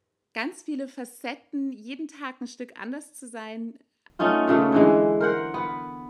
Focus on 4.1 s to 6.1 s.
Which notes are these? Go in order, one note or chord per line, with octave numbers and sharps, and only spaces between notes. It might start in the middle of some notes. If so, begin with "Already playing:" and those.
A3 C#4 D#4 F4
A#2 C#3 A3
D3 E3 G#3
A#4 C5 F#5
B3